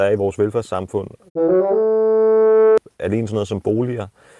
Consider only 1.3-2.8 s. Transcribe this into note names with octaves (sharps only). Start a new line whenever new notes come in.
E3
F#3
G3
A3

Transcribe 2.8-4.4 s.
Alene sådan noget som boliger.